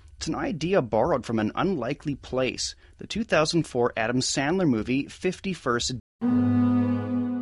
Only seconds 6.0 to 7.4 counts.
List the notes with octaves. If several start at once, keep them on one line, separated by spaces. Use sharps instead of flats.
G#2 B3